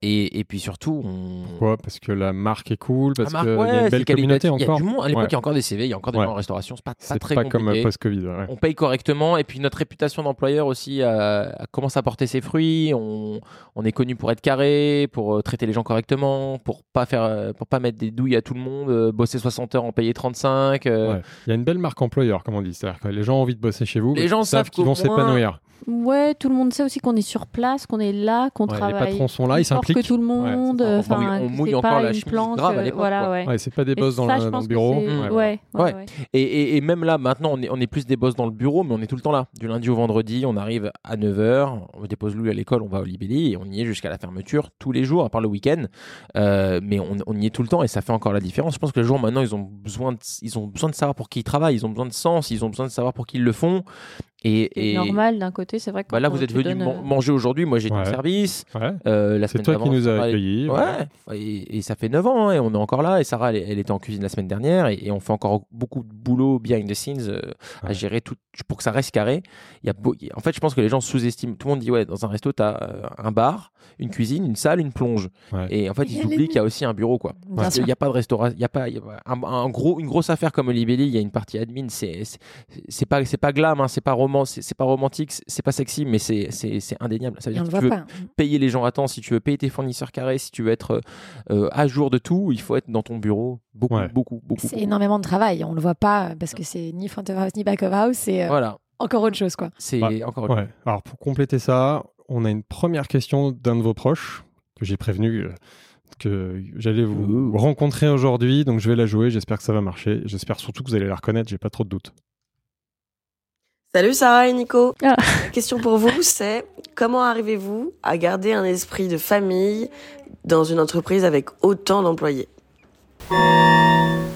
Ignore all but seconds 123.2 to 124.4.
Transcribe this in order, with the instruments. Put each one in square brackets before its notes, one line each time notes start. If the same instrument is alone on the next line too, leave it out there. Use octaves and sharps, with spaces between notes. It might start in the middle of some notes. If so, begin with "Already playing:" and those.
[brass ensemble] E3 [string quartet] A#3 A6 [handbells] F#4 C#5 [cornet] A#5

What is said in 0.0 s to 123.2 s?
Et, et puis surtout, on. Pourquoi? Parce que la marque est cool, parce qu'il Marc, y a ouais, une belle communauté qualitatif. Il y a encore. du monde. À l'époque, Ouais. il y a encore des CV, il y a encore des Ouais. gens en restauration. C'est pas, pas C'est très pas comme compliqué. post-Covid. ouais. on paye correctement et puis notre réputation d'employeur aussi euh, commence à porter ses fruits. On, on est connu pour être carré, pour euh, traiter les gens correctement, pour pas faire, euh, pour pas mettre des douilles à tout le monde, bosser 60 heures en payer 35. euh, Ouais. Il y a une belle marque employeur, comme on dit. C'est-à-dire que les gens ont envie de bosser chez vous. Les gens savent qu'ils vont moins- s'épanouir. Ouais, tout le monde sait aussi qu'on est sur place, qu'on est là, qu'on Ouais, les travaille. patrons sont là, ils s'impliquent. que tout le monde. Ouais. On enfin, mouille- on encore la une chemise planque, grave à euh, l'époque, Voilà, quoi. ouais. Ouais, c'est pas des boss dans, ça, le, dans bureau. Ouais. Ouais, ouais, Ouais. ouais. Et, et- et même là, maintenant, on est, on est plus des boss dans le bureau, mais on est tout le temps là. Du lundi au vendredi, on arrive à 9h, on dépose Louis à l'école, on va au Libelli, et on y est jusqu'à la fermeture tous les jours, à part le week-end. Euh, mais on, on y est tout le temps, et ça fait encore la différence. Je pense que les gens, maintenant, ils ont besoin de, ils ont besoin de savoir pour qui ils travaillent, ils ont besoin de sens, ils ont besoin de savoir pour qui ils le font. Et, normal d'un côté, c'est vrai que bah là, vous êtes venu man- euh, manger aujourd'hui, moi en Ouais. service. Ouais. Euh, la C'est toi qui nous as accueillis. Ouais, et, et ça fait 9 ans hein, et on est encore là. Et Sarah, elle, elle était en cuisine la semaine dernière et, et on fait encore beaucoup de boulot behind the scenes euh, à gérer tout pour que ça reste carré. Il y a beau- il en fait, je pense que les gens sous-estiment. Tout le monde dit ouais, dans un resto, tu as un bar, une cuisine, une salle, une plonge. Ouais. Et en fait, Il ils oublient qu'il y a aussi un bureau quoi. Parce qu'il n'y a pas de restaurant, il y a pas, il y a pas- un, un gros, une grosse affaire comme Olibelli, il y a une partie admin, c'est c'est- c'est pas c'est pas glam, hein, c'est pas roman, c'est pas romantique, c'est- pas sexy, mais c'est indéniable. Ça veut dire que tu veux pas. payer les gens à temps, si tu veux payer tes fournisseurs carrés, si tu veux être euh, à jour de tout, il faut être dans ton bureau beaucoup, Ouais. beaucoup, beaucoup. C'est énormément de travail. On le voit pas parce que c'est ni front of house ni back of house. C'est euh, Voilà, encore autre chose quoi. c'est Ouais. encore Ouais. Alors pour compléter ça, on a une première question d'un de vos proches que j'ai prévenu euh, que j'allais vous, Ouh. vous rencontrer aujourd'hui, donc je vais la jouer. J'espère que ça va marcher. J'espère surtout que vous allez la reconnaître. J'ai pas trop de doutes. Salut Sarah et Nico. Ah. Question pour vous, c'est comment arrivez-vous à garder un esprit de famille dans une entreprise avec autant d'employés?